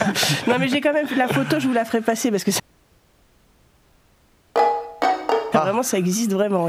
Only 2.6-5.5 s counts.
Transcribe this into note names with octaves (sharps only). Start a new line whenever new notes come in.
A#4 E5 G#5
D#4 F#4 F#5
A4 A#5